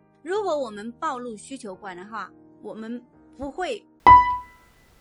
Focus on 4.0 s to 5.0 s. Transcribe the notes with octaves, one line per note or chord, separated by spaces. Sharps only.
B5